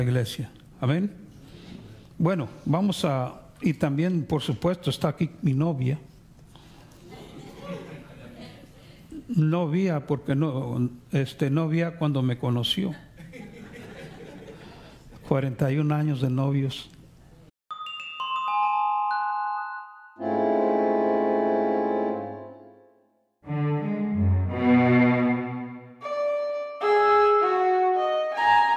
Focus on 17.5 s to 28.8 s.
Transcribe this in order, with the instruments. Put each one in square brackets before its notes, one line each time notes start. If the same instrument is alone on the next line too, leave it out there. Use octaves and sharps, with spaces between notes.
[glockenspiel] D#6
F7
E7
C6
D#6
G#5
A5
F#6
[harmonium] G#2 A3 C4 C#4 E4 F4
[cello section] D3
G#3
F#2
B2
[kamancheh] D5
G#4 E6
F#4
D#5
G#5 A#5